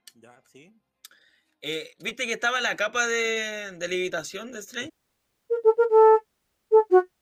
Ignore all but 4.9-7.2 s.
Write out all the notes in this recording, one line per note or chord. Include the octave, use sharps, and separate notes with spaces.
A#4
A4
A#4
A4
A4
F#4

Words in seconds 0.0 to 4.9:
Ya, sí. Eh, Viste que estaba la capa de, de levitación de Strange.